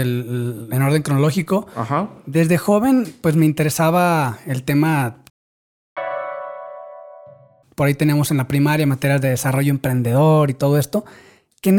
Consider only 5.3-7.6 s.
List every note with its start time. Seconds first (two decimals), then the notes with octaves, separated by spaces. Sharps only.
5.97 C#5 D5 E5 F#5 B5 C#6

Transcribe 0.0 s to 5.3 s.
el, en orden cronológico. Ajá. Desde joven, pues me interesaba el tema,